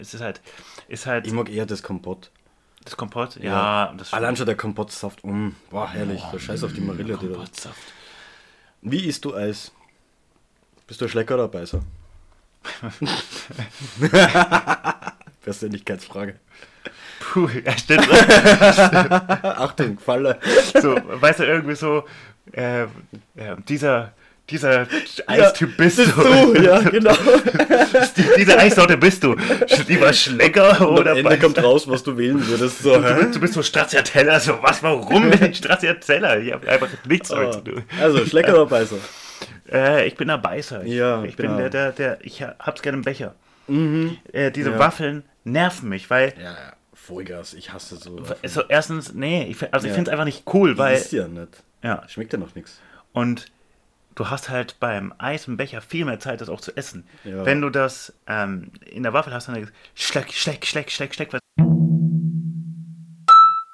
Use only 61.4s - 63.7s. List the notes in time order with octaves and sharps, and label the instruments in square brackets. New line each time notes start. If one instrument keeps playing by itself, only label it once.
[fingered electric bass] D#3 E3 A#3
[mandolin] E6